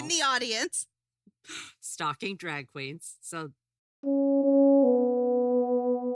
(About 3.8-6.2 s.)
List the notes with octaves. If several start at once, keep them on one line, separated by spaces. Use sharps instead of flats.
C#4
C#4
B3